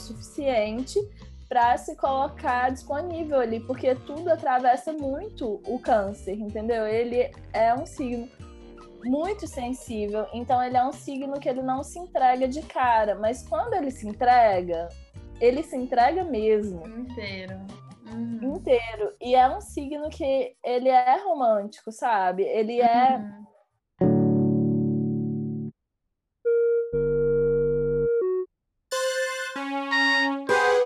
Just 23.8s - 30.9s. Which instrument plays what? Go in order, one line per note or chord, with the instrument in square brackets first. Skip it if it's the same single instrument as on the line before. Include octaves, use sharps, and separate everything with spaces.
[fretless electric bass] A2 D3 F#3
[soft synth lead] A#4
[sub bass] G1 [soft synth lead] A#4
[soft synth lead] F#4
[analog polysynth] C5 F#6 A6
C#4
[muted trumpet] A#5
[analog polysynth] G4 G#4 F#5 [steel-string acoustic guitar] B4 [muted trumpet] C5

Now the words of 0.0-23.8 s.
suficiente para se colocar disponível ali, porque tudo atravessa muito o câncer, entendeu? Ele é um signo muito sensível, então ele é um signo que ele não se entrega de cara, mas quando ele se entrega, ele se entrega mesmo. Inteiro. Uhum. Inteiro. E é um signo que ele é romântico, sabe? Ele é uhum.